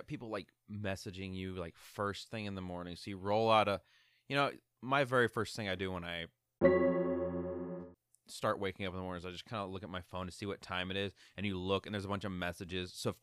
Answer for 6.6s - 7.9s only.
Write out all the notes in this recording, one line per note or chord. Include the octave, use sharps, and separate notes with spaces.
F2 F#3 C#5 B6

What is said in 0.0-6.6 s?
got people like messaging you like first thing in the morning. So you roll out a, you know, my very first thing I do when I